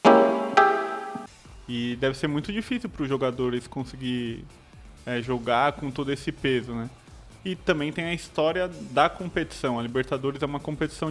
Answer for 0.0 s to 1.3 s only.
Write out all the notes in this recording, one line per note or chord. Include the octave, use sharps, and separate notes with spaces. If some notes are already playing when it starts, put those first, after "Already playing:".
G#3 A#3 C#4 E4 G4
G4 G#4 E5 G5